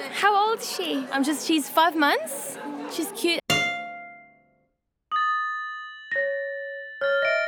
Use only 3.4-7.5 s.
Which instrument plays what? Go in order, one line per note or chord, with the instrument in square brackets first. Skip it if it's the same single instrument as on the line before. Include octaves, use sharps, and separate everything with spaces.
[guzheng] F5
[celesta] D#6 [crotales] A6 F#7
[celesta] C#5 A#6
[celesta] C#5 [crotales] F6 A6
[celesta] D#5 E5 [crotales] A#6 D7